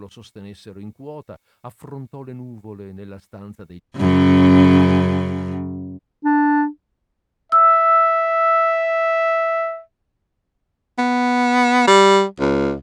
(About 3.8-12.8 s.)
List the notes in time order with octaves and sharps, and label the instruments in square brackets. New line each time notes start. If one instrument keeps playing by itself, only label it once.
[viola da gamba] F#2 C#3
[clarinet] D4
[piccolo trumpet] E5 [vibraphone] E6
[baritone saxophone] B3
G3
C#2